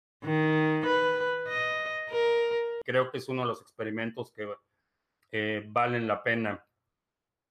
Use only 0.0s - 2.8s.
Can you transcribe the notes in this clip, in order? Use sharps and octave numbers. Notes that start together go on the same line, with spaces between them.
D#3
B4
D#5
A#4